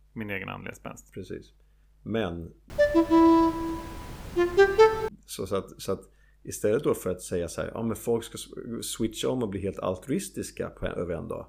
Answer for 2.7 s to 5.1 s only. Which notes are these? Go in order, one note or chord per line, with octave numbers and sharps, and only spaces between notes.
D5
E4
E4
F4
G4
A4